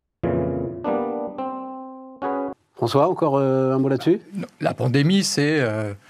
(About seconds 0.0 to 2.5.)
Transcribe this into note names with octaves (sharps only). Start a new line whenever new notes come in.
F2 A#2 C#3 E3
G3 A#3 B3 D4
C4
C#4 F#4 G#4 B4